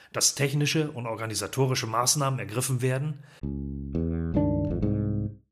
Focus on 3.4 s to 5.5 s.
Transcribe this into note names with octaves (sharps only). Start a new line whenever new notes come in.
C#2
E2
C#2 G2 D#3 D4
G#1 F2
C2 G#2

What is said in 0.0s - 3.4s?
dass technische und organisatorische Maßnahmen ergriffen werden,